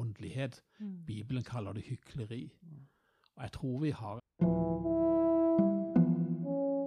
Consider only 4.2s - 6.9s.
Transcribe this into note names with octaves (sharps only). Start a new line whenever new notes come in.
D1 E3 F3
E4
G3
E3 F3 B3
C#4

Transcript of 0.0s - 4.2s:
åndelighet. Bibelen kaller det hykleri. Og jeg tror vi har